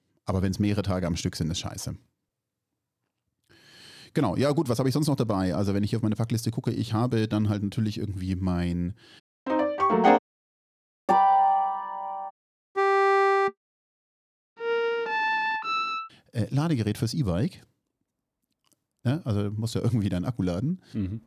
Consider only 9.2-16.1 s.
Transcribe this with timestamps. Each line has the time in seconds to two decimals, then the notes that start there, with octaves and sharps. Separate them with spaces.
9.46 C4 D#4
9.59 D5
9.78 G4 C#6
9.90 F#3 A3 A#3
10.04 A#3 C4 D4 G#4 F#5 G5
11.09 D5 G5 A#5 B5
12.77 G4
14.60 A#4
15.09 A5
15.65 E6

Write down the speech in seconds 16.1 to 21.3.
äh, Ladegerät fürs E-Bike. Ja, also muss ja irgendwie deinen Akku laden. Mhm.